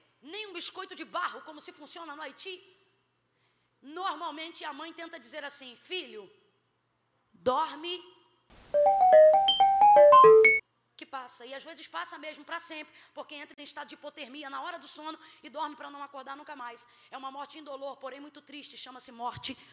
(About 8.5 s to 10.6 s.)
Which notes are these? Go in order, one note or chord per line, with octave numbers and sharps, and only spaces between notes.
D5
G5
F#5
D#5
G5
G7
G5
G#5
D5
C6
A4
C#7